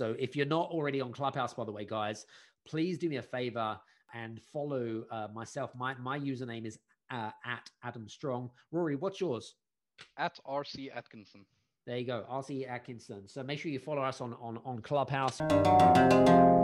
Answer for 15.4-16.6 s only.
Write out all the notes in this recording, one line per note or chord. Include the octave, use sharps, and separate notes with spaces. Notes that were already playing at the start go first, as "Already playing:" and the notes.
Already playing: D#3
G2
F#3
F2
C3
G#3
F3